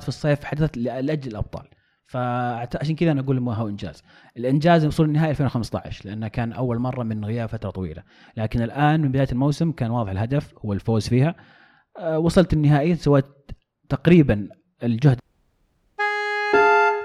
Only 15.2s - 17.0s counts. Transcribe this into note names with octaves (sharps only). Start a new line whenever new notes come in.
G#4 G#5
G#4 F5 A5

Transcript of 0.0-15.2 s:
في الصيف حدثت لأجل الأبطال. فعشان كذا أنا أقول ما هو إنجاز. الإنجاز وصول النهائي 2015 لأنه كان أول مرة من غياب فترة طويلة. لكن الآن من بداية الموسم كان واضح الهدف هو الفوز فيها. آه، وصلت النهائي سويت تقريبا الجهد